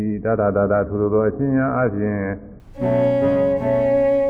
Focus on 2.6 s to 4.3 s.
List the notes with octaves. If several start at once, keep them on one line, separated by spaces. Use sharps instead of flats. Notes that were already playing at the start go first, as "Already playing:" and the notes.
B2 F#3 A3 C#4
F#2 C#3 G#3
B2 A3 C#4